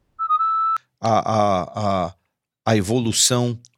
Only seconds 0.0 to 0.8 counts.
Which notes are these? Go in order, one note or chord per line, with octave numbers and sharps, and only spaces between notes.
E6
D#6
E6